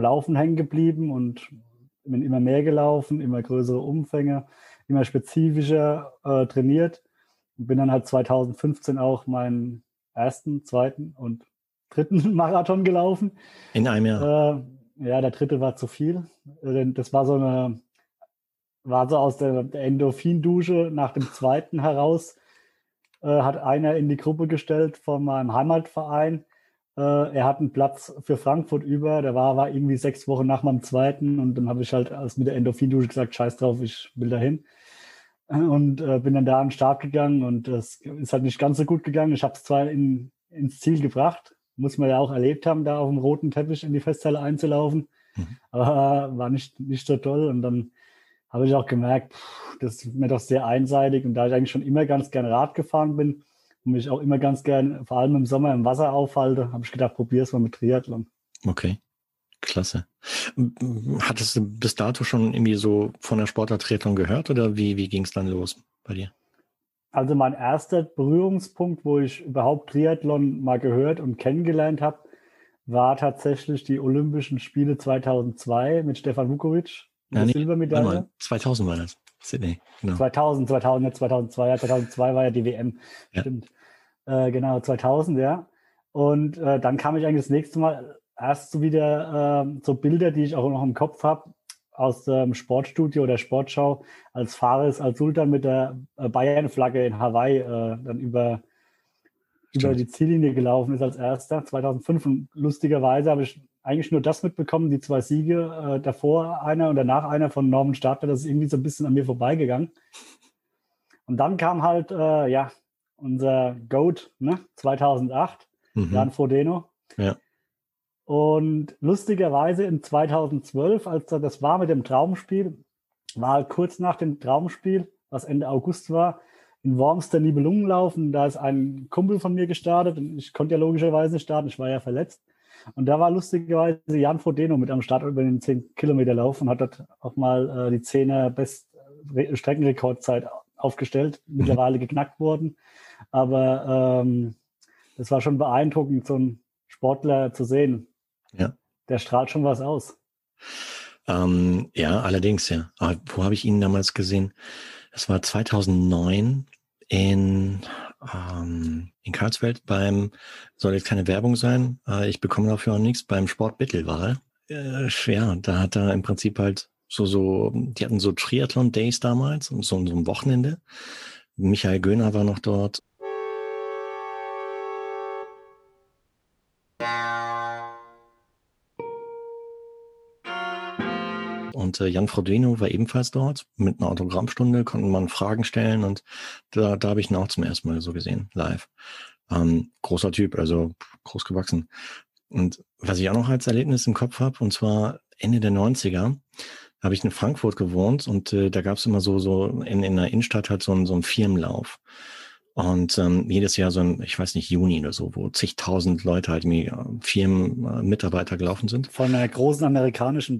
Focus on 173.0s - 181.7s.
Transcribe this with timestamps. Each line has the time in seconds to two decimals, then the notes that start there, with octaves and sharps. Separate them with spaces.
173.22 G4 A4 C#5
177.00 A#2
179.00 A#4
180.44 F#3 F4
180.99 A2 F3 B3 G4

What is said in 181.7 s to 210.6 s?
und äh, Jan Frodeno war ebenfalls dort. Mit einer Autogrammstunde konnten man Fragen stellen und da, da habe ich ihn auch zum ersten Mal so gesehen, live. Ähm, großer Typ, also groß gewachsen. Und was ich auch noch als Erlebnis im Kopf habe, und zwar Ende der 90er, habe ich in Frankfurt gewohnt und äh, da gab es immer so, so in, in der Innenstadt halt so, ein so einen Firmenlauf. Und ähm, jedes Jahr so ein, ich weiß nicht, Juni oder so, wo zigtausend Leute halt irgendwie äh, Firmenmitarbeiter gelaufen sind. Von einer großen amerikanischen